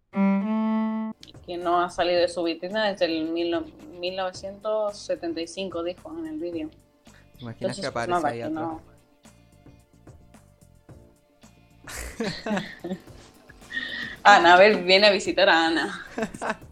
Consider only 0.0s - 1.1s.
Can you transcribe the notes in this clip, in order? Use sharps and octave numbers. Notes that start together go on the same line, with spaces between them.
G3
A3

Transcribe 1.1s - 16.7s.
que no ha salido de su vitrina desde el mil, 1975, dijo en el vídeo. Imaginas que pues, aparece ahí atrás. Ana, a ver, viene a visitar a Ana.